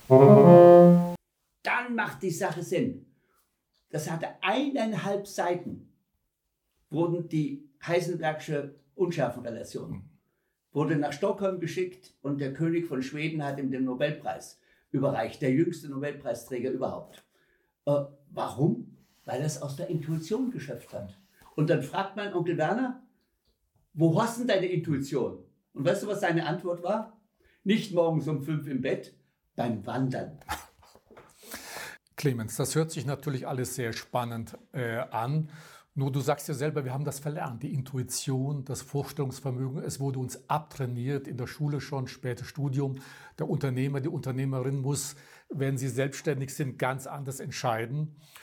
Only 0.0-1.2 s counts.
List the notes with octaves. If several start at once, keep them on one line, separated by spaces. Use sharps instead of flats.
C3
C#3
G#3
C#3
F3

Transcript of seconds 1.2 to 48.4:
dann macht die Sache Sinn. Das hatte eineinhalb Seiten, wurden die Heisenbergsche Unschärfenrelationen, wurde nach Stockholm geschickt und der König von Schweden hat ihm den Nobelpreis überreicht, der jüngste Nobelpreisträger überhaupt. Äh, warum? Weil er es aus der Intuition geschöpft hat. Und dann fragt mein Onkel Werner, wo hast denn deine Intuition? Und weißt du, was seine Antwort war? Nicht morgens um fünf im Bett, beim Wandern. Clemens, das hört sich natürlich alles sehr spannend äh, an. Nur du sagst ja selber, wir haben das verlernt, die Intuition, das Vorstellungsvermögen, es wurde uns abtrainiert in der Schule schon, später Studium. Der Unternehmer, die Unternehmerin muss, wenn sie selbstständig sind, ganz anders entscheiden.